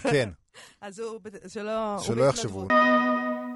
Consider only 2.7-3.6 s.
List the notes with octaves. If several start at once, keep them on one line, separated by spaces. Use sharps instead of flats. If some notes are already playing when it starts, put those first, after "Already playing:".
Already playing: B3 D#5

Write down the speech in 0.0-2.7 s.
כן, אז הוא, שלא... הוא שלא יחשבו.